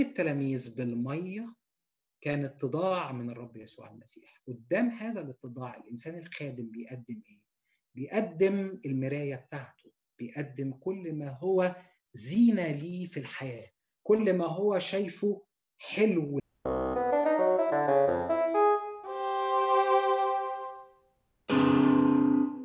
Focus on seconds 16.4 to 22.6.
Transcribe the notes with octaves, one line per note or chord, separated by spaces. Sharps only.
C2
B3
D4
D#4
F#3
E4
D3
C#3
F2
E4
G#4
G4 C5
C4 D4 G#4 B4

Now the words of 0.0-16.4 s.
التلاميذ بالمية كان اتضاع من الرب يسوع المسيح. قدام هذا الاتضاع الإنسان الخادم بيقدم إيه؟ بيقدم المراية بتاعته بيقدم كل ما هو زينة ليه في الحياة كل ما هو شايفه حلو